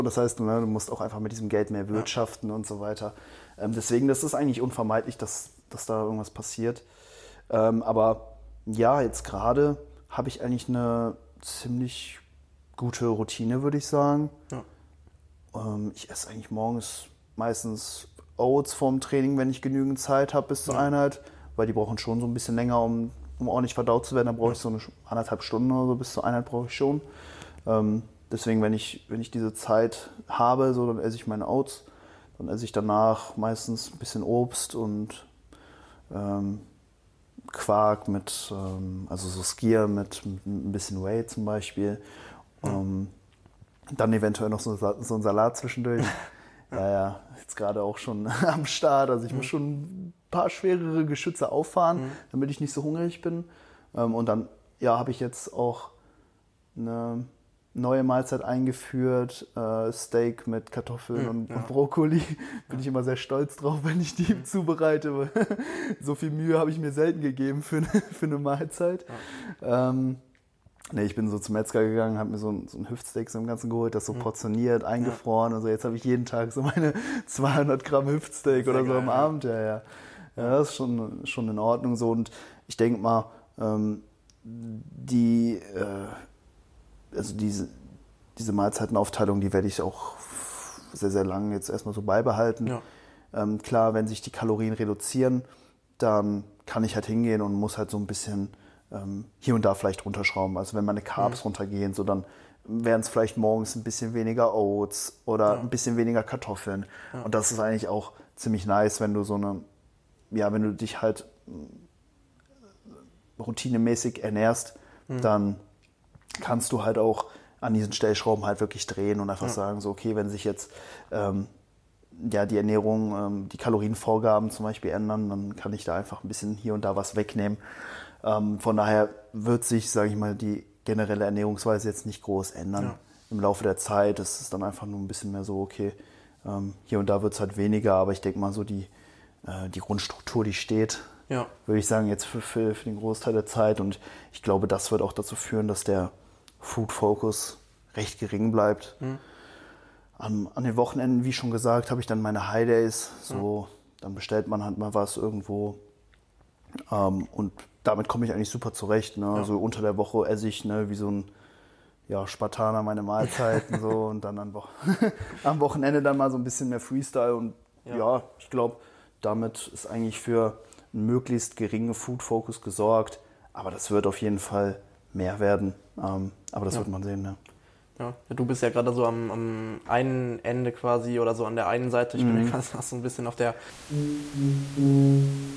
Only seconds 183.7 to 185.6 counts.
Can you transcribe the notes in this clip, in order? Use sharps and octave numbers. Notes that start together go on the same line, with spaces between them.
D3
C#3
C#3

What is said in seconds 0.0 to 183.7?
Das heißt, ne, du musst auch einfach mit diesem Geld mehr wirtschaften ja. und so weiter. Ähm, deswegen, das ist eigentlich unvermeidlich, dass, dass da irgendwas passiert. Ähm, aber ja, jetzt gerade habe ich eigentlich eine ziemlich gute Routine, würde ich sagen. Ja. Ähm, ich esse eigentlich morgens meistens Oats vorm Training, wenn ich genügend Zeit habe bis zur ja. Einheit, weil die brauchen schon so ein bisschen länger, um, um ordentlich verdaut zu werden. Da brauche ich so eine anderthalb Stunden oder so bis zur Einheit brauche ich schon. Ähm, Deswegen, wenn ich, wenn ich diese Zeit habe, so, dann esse ich meine Oats. Dann esse ich danach meistens ein bisschen Obst und ähm, Quark mit, ähm, also so Skier mit, mit, ein bisschen Whey zum Beispiel. Ähm, dann eventuell noch so, so ein Salat zwischendurch. ja, ja, jetzt gerade auch schon am Start. Also ich muss mhm. schon ein paar schwerere Geschütze auffahren, mhm. damit ich nicht so hungrig bin. Ähm, und dann, ja, habe ich jetzt auch eine neue Mahlzeit eingeführt, äh, Steak mit Kartoffeln mhm, und, ja. und, Brokkoli. Bin ich immer sehr stolz drauf, wenn ich die mhm. zubereite. so viel Mühe habe ich mir selten gegeben für, für eine Mahlzeit. Ja. Ähm, nee, ich bin so zum Metzger gegangen, habe mir so ein, so ein Hüftsteak so im Ganzen geholt, das so mhm. portioniert, eingefroren. Also jetzt habe ich jeden Tag so meine 200 Gramm Hüftsteak oder so geil, am ja. Abend. Ja, ja. Ja, das ist schon, schon in Ordnung so. Und ich denke mal, ähm, die äh, also diese, diese Mahlzeitenaufteilung, die werde ich auch sehr, sehr lange jetzt erstmal so beibehalten. Ja. Ähm, klar, wenn sich die Kalorien reduzieren, dann kann ich halt hingehen und muss halt so ein bisschen ähm, hier und da vielleicht runterschrauben. Also wenn meine Carbs mhm. runtergehen, so dann wären es vielleicht morgens ein bisschen weniger Oats oder ja. ein bisschen weniger Kartoffeln. Ja. Und das ist eigentlich auch ziemlich nice, wenn du so eine, ja, wenn du dich halt äh, routinemäßig ernährst, mhm. dann kannst du halt auch an diesen Stellschrauben halt wirklich drehen und einfach ja. sagen, so, okay, wenn sich jetzt ähm, ja, die Ernährung, ähm, die Kalorienvorgaben zum Beispiel ändern, dann kann ich da einfach ein bisschen hier und da was wegnehmen. Ähm, von daher wird sich, sage ich mal, die generelle Ernährungsweise jetzt nicht groß ändern ja. im Laufe der Zeit. Es ist dann einfach nur ein bisschen mehr so, okay, ähm, hier und da wird es halt weniger, aber ich denke mal so, die, äh, die Grundstruktur, die steht, ja. würde ich sagen, jetzt für, für, für den Großteil der Zeit. Und ich glaube, das wird auch dazu führen, dass der Food Focus recht gering bleibt. Mhm. An, an, den Wochenenden, wie schon gesagt, habe ich dann meine High Days. So, mhm. dann bestellt man halt mal was irgendwo. Ähm, und damit komme ich eigentlich super zurecht. Ne? Ja. So unter der Woche esse ich ne, wie so ein ja, Spartaner meine Mahlzeiten so und dann am, Wo am Wochenende dann mal so ein bisschen mehr Freestyle und ja, ja ich glaube, damit ist eigentlich für möglichst geringen Food Focus gesorgt. Aber das wird auf jeden Fall mehr werden. Ähm, aber das ja. wird man sehen, ne? Ja. du bist ja gerade so am, am einen Ende quasi oder so an der einen Seite. Ich mhm. bin ja gerade so ein bisschen auf der,